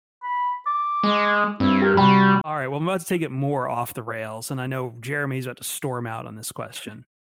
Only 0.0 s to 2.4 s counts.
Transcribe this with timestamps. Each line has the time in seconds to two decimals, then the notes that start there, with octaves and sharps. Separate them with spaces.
0.23 B5
0.67 D6
1.03 G#3
1.60 G2 C4 E4
1.82 G4 A#4
1.97 C3 G3 F#4 G5 B5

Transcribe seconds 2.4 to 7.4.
All right. Well, I'm about to take it more off the rails, and I know Jeremy's about to storm out on this question.